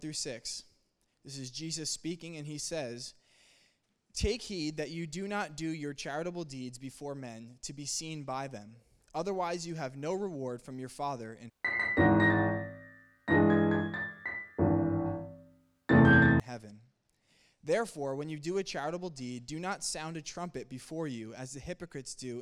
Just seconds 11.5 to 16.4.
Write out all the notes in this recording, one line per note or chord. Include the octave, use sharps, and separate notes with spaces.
B6
C7
B6
G#1 G#2 E3 A#6
A#6
A6
G2 E3 G#3 A#6
G#6
G#6
A6
B6
G#1 G2 E3
F#1 E2 C3 E3 A3 A6
G6
G#6
A6